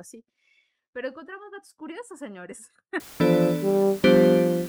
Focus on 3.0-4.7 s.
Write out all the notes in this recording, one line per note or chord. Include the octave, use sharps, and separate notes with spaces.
E3 F3 B3 D4 A4 D5
G3
F3 G3 B3 D4 G4 C5